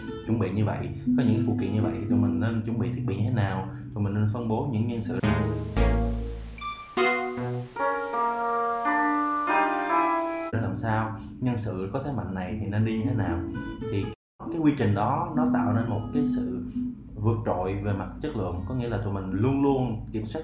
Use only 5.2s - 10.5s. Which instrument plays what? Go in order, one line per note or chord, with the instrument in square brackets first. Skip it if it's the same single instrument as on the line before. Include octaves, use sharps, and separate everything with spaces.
[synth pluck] D#2 A2 G#3 D#4
A1 A#3 C#4
D6 D7
B3 F#4 F5 C6 D#6 C7
B2
[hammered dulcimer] C#4 A#4
A#3
D4 B5
G3 D#4 F4
E4 G#5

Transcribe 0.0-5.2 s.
chuẩn bị như vậy, có những cái phụ kiện như vậy thì tụi mình nên chuẩn bị thiết bị như thế nào, tụi mình nên phân bố những nhân sự